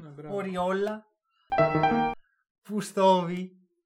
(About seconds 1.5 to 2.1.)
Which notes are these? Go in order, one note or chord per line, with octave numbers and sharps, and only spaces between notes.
G5
D#3 E5
D#3
G5
A#3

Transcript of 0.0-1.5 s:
Ναι, μπράβο. Οριόλα,